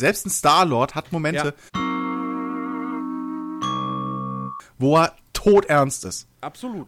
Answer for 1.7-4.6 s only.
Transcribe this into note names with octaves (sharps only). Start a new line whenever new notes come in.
F#3 A#3 C4 D#4 C#6 E6
C2 C#6 D6